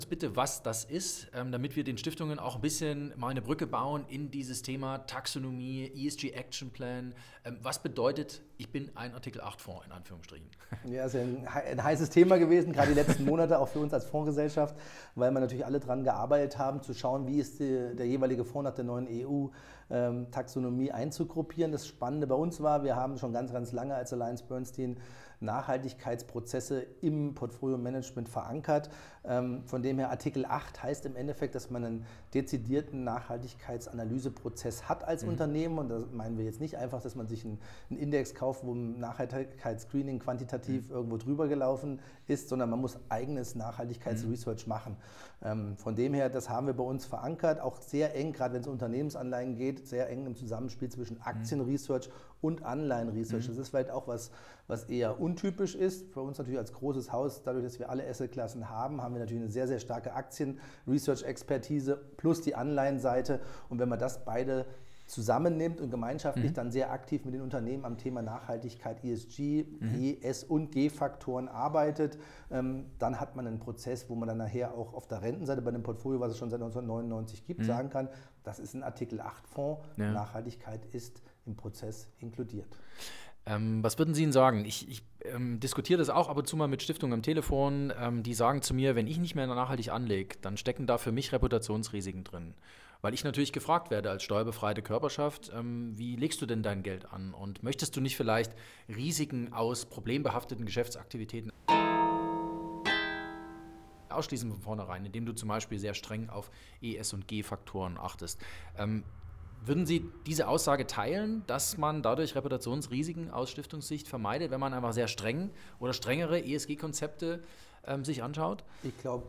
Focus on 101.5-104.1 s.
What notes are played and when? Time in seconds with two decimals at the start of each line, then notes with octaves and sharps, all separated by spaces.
101.68 E3 F3 G#3 E4 A4 A#5
102.85 G#3 E4 E5 G5 A5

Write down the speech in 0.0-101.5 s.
bitte, was das ist, ähm, damit wir den Stiftungen auch ein bisschen mal eine Brücke bauen in dieses Thema Taxonomie, ESG Action Plan. Ähm, was bedeutet, ich bin ein Artikel 8 Fonds in Anführungsstrichen? Ja, ist ja ein, ein, heißes Thema gewesen, gerade die letzten Monate auch für uns als Fondsgesellschaft, weil wir natürlich alle daran gearbeitet haben, zu schauen, wie ist die, der jeweilige Fonds nach der neuen EU-Taxonomie ähm, einzugruppieren. Das Spannende bei uns war, wir haben schon ganz, ganz lange als Alliance Bernstein Nachhaltigkeitsprozesse im Portfolio-Management verankert. Ähm, von dem her Artikel 8 heißt im Endeffekt, dass man einen dezidierten Nachhaltigkeitsanalyseprozess hat als mhm. Unternehmen. Und da meinen wir jetzt nicht einfach, dass man sich einen, Index kauft, wo ein Nachhaltigkeitsscreening quantitativ mhm. irgendwo drüber gelaufen ist, sondern man muss eigenes Nachhaltigkeitsresearch mhm. machen. Ähm, von dem her, das haben wir bei uns verankert, auch sehr eng, gerade wenn es um Unternehmensanleihen geht, sehr eng im Zusammenspiel zwischen Aktienresearch und Anleihenresearch. Mhm. Das ist vielleicht auch was, was eher untypisch ist. Für uns natürlich als großes Haus, dadurch, dass wir alle Assetklassen haben, haben wir natürlich eine sehr, sehr starke Aktien-Research-Expertise plus die Anleihenseite. Und wenn man das beide zusammennimmt und gemeinschaftlich mhm. dann sehr aktiv mit den Unternehmen am Thema Nachhaltigkeit, ESG, mhm. E, S und G-Faktoren arbeitet, ähm, dann hat man einen Prozess, wo man dann nachher auch auf der Rentenseite bei dem Portfolio, was es schon seit 1999 gibt, mhm. sagen kann, das ist ein Artikel 8 Fonds, ja. Nachhaltigkeit ist im Prozess inkludiert. Ähm, was würden Sie Ihnen sagen? Ich, ich ähm, diskutiere das auch ab und zu mal mit Stiftungen am Telefon. Ähm, die sagen zu mir, wenn ich nicht mehr nachhaltig anlege, dann stecken da für mich Reputationsrisiken drin. Weil ich natürlich gefragt werde als steuerbefreite Körperschaft, ähm, wie legst du denn dein Geld an? Und möchtest du nicht vielleicht Risiken aus problembehafteten Geschäftsaktivitäten